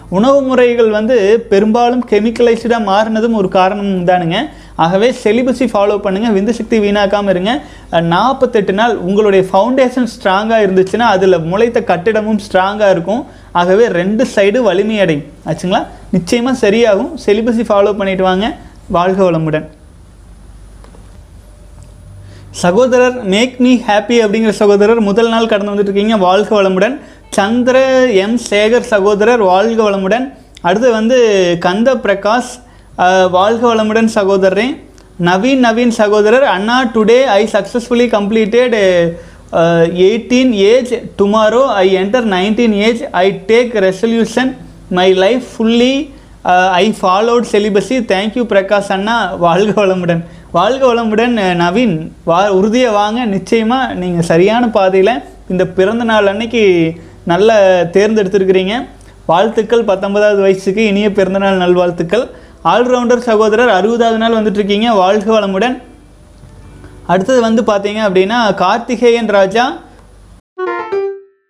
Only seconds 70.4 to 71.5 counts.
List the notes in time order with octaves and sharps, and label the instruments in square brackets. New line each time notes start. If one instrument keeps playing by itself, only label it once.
[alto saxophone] F#4
[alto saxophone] F4 [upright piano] A#4
[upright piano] A4
G4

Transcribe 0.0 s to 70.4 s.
உணவு முறைகள் வந்து பெரும்பாலும் கெமிக்கலைஸ்டாக மாறினதும் ஒரு காரணம் தானுங்க. ஆகவே செலிபஸி ஃபாலோ பண்ணுங்கள் விந்து சக்தி வீணாக்காமல் இருங்க. நாற்பத்தெட்டு நாள் உங்களுடைய ஃபவுண்டேஷன் ஸ்ட்ராங்காக இருந்துச்சுன்னா அதில் முளைத்த கட்டிடமும் ஸ்ட்ராங்காக இருக்கும். ஆகவே ரெண்டு சைடு வலிமையடையும். ஆச்சுங்களா? நிச்சயமாக சரியாகும். செலிபஸை ஃபாலோ பண்ணிட்டு வாங்க. வாழ்க வளமுடன். சகோதரர் மேக் மீ ஹாப்பி அப்படிங்கிற சகோதரர் முதல் நாள் கடந்து வந்துட்டு இருக்கீங்க. வாழ்க வளமுடன். சந்திர எம் சேகர் சகோதரர் வாழ்க வளமுடன். அடுத்து வந்து கந்த பிரகாஷ் வாழ்க வளமுடன் சகோதரரே. நவீன் நவீன் சகோதரர் அண்ணா today I successfully completed eighteen age tomorrow I enter nineteen age I take resolution my life fully I followed celibacy thank you Prakash அண்ணா வாழ்க வளமுடன். வாழ்க வளமுடன் uh, நவீன். வா உறுதியாக வாங்க. நிச்சயமாக நீங்கள் சரியான பாதையில் இந்த பிறந்த நாள் அன்னைக்கு நல்ல தேர்ந்தெடுத்திருக்கிறீங்க. வாழ்த்துக்கள் பத்தொன்பதாவது வயசுக்கு இனிய பிறந்தநாள் நல்வாழ்த்துக்கள். ஆல்ரவுண்டர் சகோதரர் அறுபதாவது நாள் வந்துட்ருக்கீங்க வாழ்க வளமுடன். அடுத்தது வந்து பார்த்தீங்க அப்படின்னா Karthikeyan Raja.